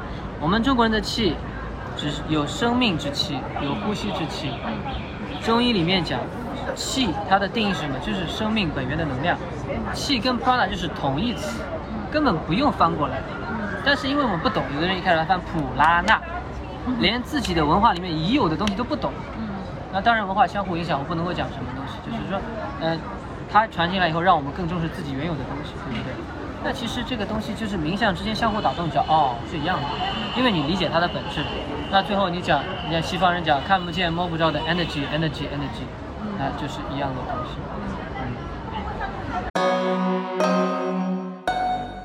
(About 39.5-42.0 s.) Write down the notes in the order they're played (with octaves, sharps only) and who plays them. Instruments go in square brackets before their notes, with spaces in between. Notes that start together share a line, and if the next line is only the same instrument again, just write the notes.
[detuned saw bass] F#3 [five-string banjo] B3 C#5
[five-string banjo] C4 D#5
[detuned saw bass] G1 [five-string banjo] F#5